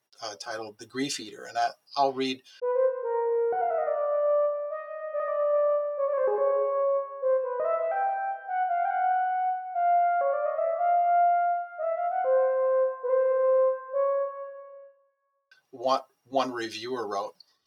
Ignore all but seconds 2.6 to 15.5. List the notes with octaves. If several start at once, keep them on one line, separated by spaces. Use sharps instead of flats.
B4
C5
A#4
F#5
F5
E5
D#5
D5
D#5
D5
D#5
D5
C#5
D5
C#5
C5
G#4
C#5
C5
B4
D#5
E5
E5
G5
F#5
F5
G5
F#5
F5
C#5
D5
D#5
E5
F5
D#5
E5
F5
F#5
C5
B4
C5
C#5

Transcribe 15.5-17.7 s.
what one reviewer wrote.